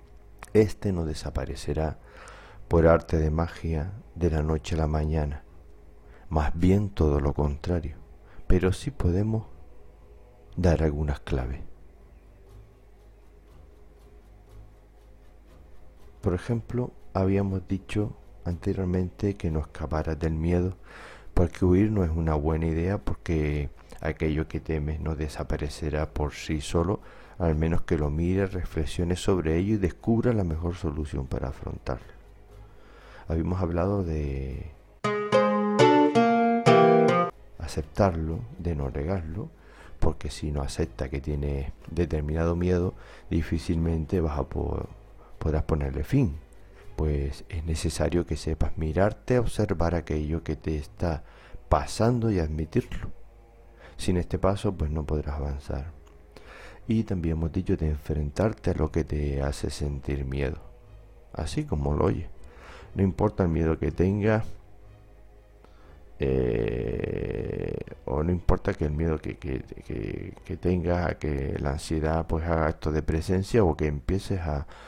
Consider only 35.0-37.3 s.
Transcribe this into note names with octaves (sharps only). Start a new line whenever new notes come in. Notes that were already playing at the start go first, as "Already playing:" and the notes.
G#3
G#3 C5
D4 F#4 A4
A#3
E3 A#3 G4
F3